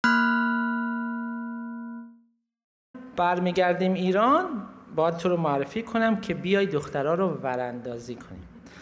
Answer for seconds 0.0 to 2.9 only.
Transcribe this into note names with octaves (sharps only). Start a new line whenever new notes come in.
A#3 B5 F6 F#6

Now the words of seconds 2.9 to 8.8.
برمیگردیم ایران باید تو رو معرفی کنم که بیای دخترها رو وراندازی کنیم.